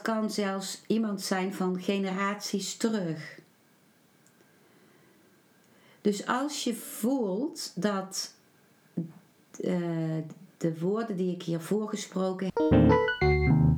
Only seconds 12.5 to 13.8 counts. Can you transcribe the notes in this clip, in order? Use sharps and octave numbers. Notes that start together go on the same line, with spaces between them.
D#4 A#4
E2 A#2 D#3 A3 C4 D4
A4 B4 B5
F#6
D2 F#4 C7
D#2 C3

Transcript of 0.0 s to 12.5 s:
kan zelfs iemand zijn van generaties terug. Dus als je voelt dat uh, de woorden die ik hier voorgesproken